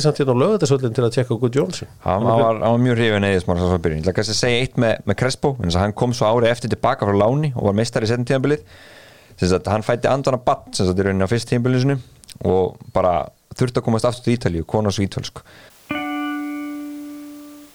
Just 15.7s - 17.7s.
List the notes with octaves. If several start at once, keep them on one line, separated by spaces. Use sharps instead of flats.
D4 F#5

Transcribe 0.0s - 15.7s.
samt hérna á lögðarsöldin til að tjekka Good Johnson Hann var, hann var mjög hrifin eða smára svo byrjun. Ég ætla kannski að segja eitt með, með Crespo hann kom svo ári eftir tilbaka frá Láni og var meistar í setjum tíðanbilið hann fætti andana bann sem sagt í rauninni á fyrst tíðanbilinu sinu og bara þurfti að komast aftur til Ítalíu, kona svo ítölsk